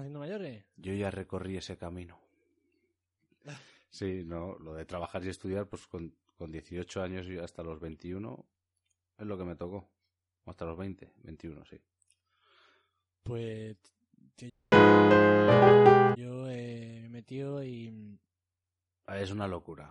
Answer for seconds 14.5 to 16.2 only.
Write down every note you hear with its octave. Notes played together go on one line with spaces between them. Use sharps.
G#2 F3 G#3 B4
C5
B2 G#3 D5
G4
G#4
G4